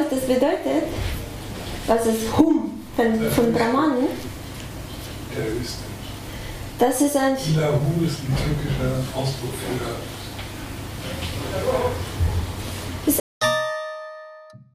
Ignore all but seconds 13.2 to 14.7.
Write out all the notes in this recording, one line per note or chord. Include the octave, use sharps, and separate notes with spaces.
D#5 A5 A#5 D6